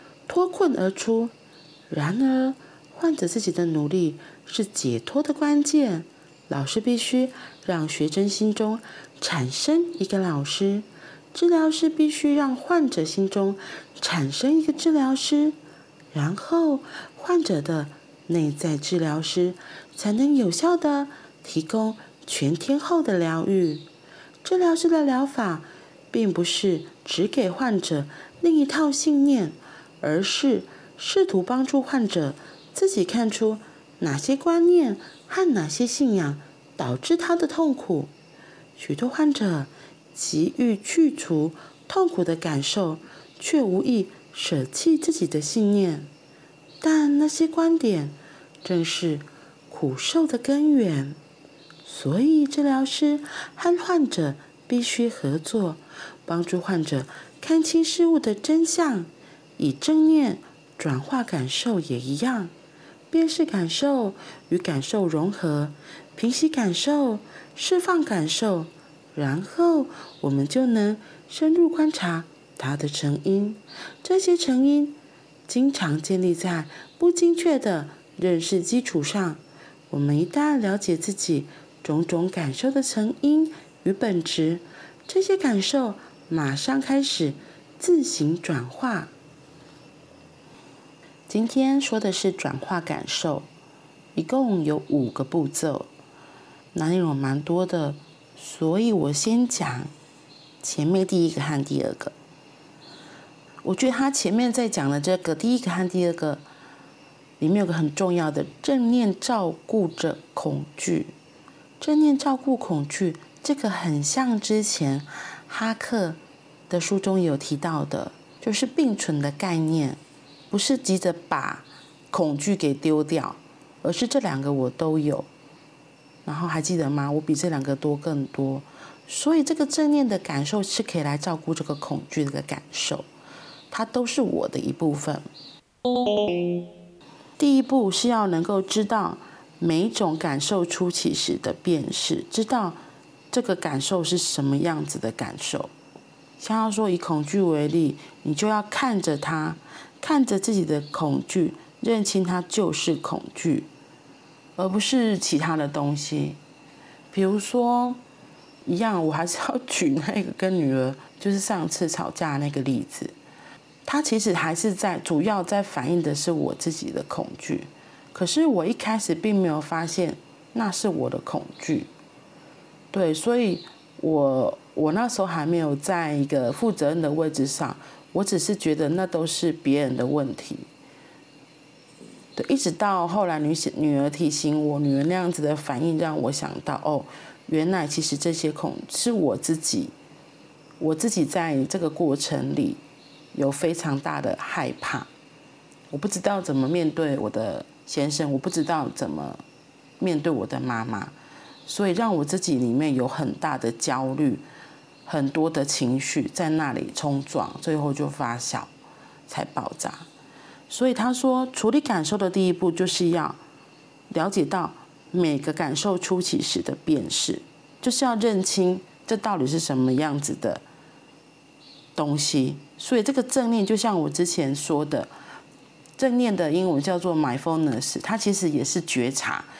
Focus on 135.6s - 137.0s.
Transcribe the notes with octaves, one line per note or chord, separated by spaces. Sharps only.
B3
B3
G#3
G#3
F3